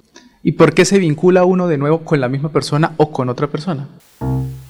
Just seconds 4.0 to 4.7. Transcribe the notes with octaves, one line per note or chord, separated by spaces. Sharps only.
C2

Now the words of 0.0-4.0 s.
¿Y por qué se vincula uno de nuevo con la misma persona o con otra persona?